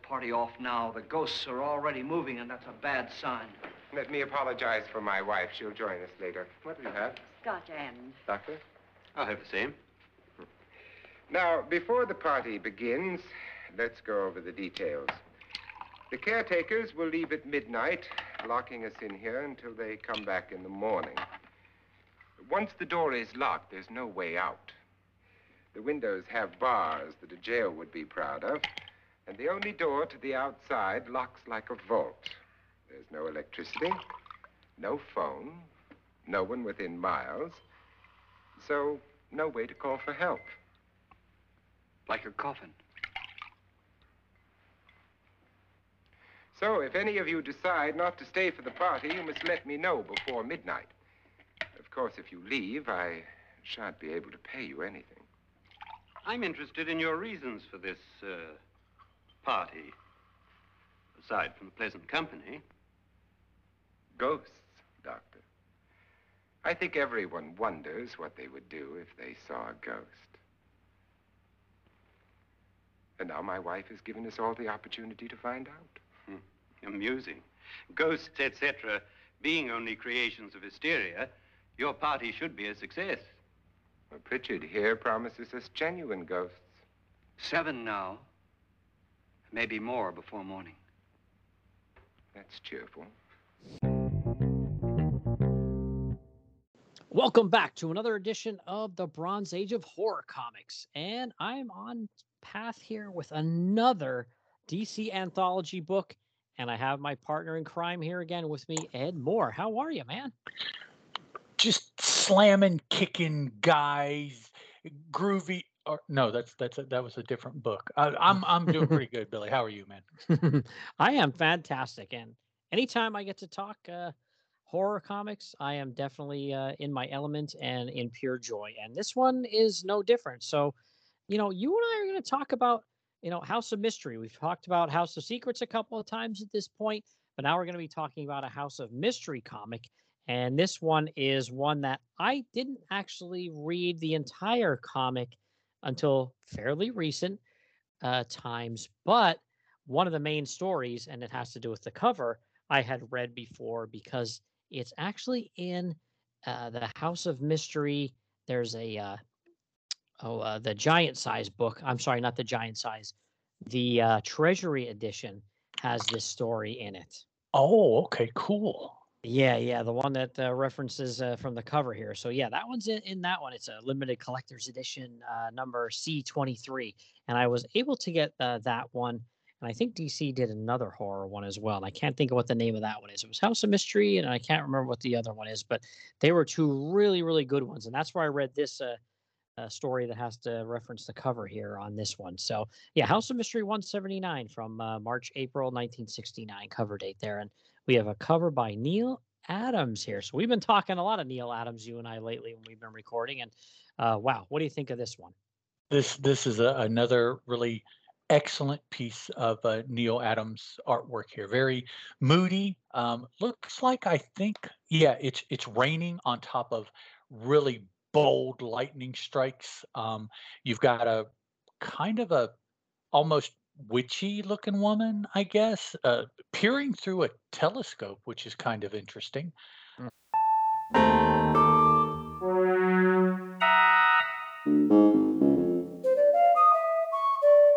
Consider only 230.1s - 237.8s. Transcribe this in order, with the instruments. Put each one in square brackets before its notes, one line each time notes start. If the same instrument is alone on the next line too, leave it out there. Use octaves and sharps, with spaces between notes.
[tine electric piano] A5
[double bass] D#2 [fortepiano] A3 C4 [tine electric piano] A#5
[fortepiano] A4 [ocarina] D6
[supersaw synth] F#3
[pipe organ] E5 F#5 A#5 D#6
[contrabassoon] D2
G#2
G#1
C#2
F2
[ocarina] C5
D5
F5
D#6
E5
C#6
D5